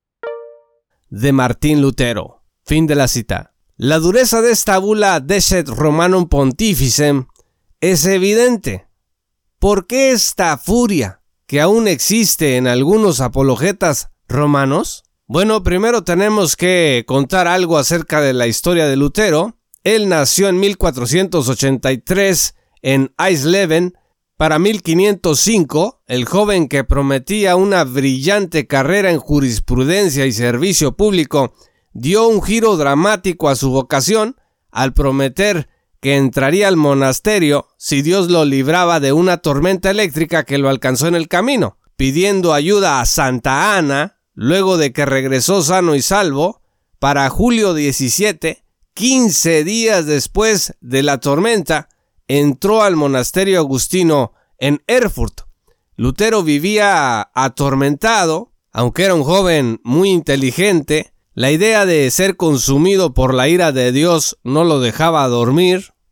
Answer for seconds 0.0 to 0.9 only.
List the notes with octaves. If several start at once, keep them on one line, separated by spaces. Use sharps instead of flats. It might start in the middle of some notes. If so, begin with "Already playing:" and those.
A#4 D5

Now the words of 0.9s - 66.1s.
de Martín Lutero. Fin de la cita. La dureza de esta bula Deset Romanum Pontificem es evidente. ¿Por qué esta furia que aún existe en algunos apologetas romanos? Bueno, primero tenemos que contar algo acerca de la historia de Lutero. Él nació en 1483 en Eisleben. Para 1505, el joven que prometía una brillante carrera en jurisprudencia y servicio público dio un giro dramático a su vocación al prometer que entraría al monasterio si Dios lo libraba de una tormenta eléctrica que lo alcanzó en el camino, pidiendo ayuda a Santa Ana, luego de que regresó sano y salvo, para julio 17, 15 días después de la tormenta, entró al monasterio agustino en Erfurt. Lutero vivía atormentado, aunque era un joven muy inteligente, la idea de ser consumido por la ira de Dios no lo dejaba dormir,